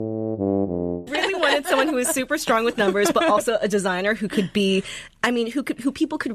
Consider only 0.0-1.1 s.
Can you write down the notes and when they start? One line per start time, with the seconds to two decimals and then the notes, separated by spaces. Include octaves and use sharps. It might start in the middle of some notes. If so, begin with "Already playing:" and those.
Already playing: A2
0.38 G2
0.67 F2